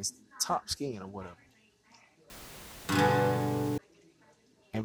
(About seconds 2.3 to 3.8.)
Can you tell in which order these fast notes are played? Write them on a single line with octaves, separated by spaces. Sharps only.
G2 B2 G#3 D3